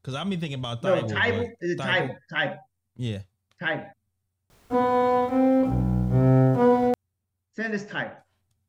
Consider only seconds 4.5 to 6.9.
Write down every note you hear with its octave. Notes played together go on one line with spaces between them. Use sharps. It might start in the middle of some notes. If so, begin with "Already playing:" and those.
B3
C4
B1
C3
B3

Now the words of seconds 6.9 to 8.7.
Send us Thybulle.